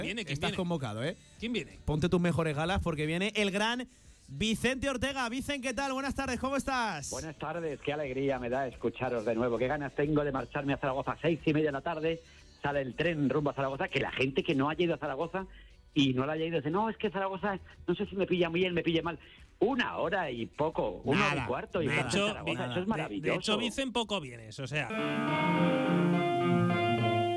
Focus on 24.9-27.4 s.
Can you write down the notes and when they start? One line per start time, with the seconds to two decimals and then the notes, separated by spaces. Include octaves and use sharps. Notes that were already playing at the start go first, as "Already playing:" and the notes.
Already playing: A3
24.98 D3 D4
25.13 A#3
25.27 D#3 D#4
25.42 F3
25.56 F3 C4
25.70 D3
25.84 D3 F3
25.98 D3
26.12 D3 F4
26.32 C3
26.41 F3
26.51 A#2
26.70 A2 F4
26.88 A#2
26.98 A2 F4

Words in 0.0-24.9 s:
viene? ¿Quién Estás viene? convocado, ¿eh? ¿Quién viene? Ponte tus mejores galas porque viene el gran Vicente Ortega. Vicen, ¿qué tal? Buenas tardes, ¿cómo estás? Buenas tardes, qué alegría me da escucharos de nuevo. Qué ganas tengo de marcharme a Zaragoza a seis y media de la tarde. Sale el tren rumbo a Zaragoza. Que la gente que no haya ido a Zaragoza y no la haya ido dice, no, es que Zaragoza, no sé si me pilla bien, me pilla mal. Una hora y poco, una hora Nada, y cuarto. Y De hecho, eso es maravilloso. De, hecho, Vicen poco vienes, o sea.